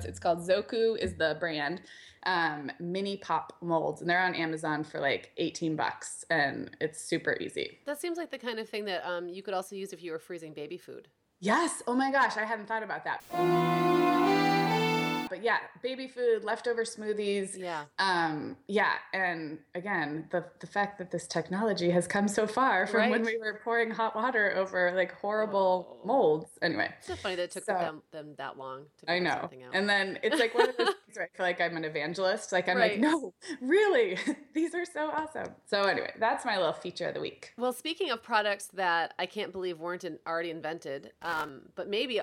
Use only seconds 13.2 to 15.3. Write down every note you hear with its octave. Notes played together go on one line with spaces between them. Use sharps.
E3 B3 D4 F4
G4
A4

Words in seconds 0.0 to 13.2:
It's called Zoku is the brand. Um, mini pop molds and they're on Amazon for like 18 bucks and it's super easy. That seems like the kind of thing that um, you could also use if you were freezing baby food. Yes. Oh my gosh, I hadn't thought about that.